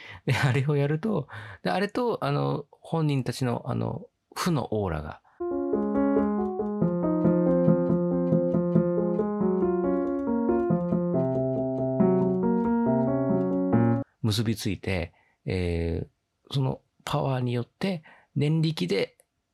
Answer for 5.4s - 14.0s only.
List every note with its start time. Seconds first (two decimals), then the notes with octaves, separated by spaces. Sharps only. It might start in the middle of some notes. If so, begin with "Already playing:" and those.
Already playing: F4
5.51 C#4
5.73 G#3
5.95 C#4
6.16 G#3
6.38 F#4
6.59 G#3
6.81 F3
7.03 D#4
7.24 F3
7.46 C4
7.68 F3
7.89 F3
8.11 C4
8.32 F3
8.54 F3
8.75 F3
8.97 G#3
9.19 G#3
9.41 F#3
9.62 F4
9.84 C#4
10.05 C#4
10.27 A#3
10.49 F4
10.70 F3
10.92 F3
11.14 C3
11.35 C3
11.56 C3
11.78 C3
12.00 F#3
12.21 F#3
12.43 A#3
12.65 A#3
12.86 C3
13.07 C#4
13.29 F#3
13.51 C#4
13.73 A#2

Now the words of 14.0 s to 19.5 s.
結びついて、えー、そのパワーによって、念力で、